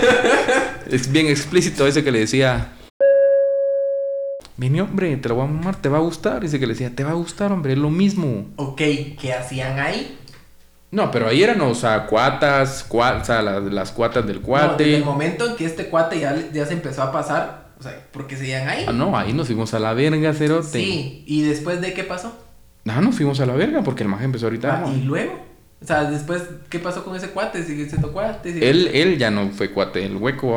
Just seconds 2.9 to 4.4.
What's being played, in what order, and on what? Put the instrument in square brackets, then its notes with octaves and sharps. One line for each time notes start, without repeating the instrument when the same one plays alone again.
[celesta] C#5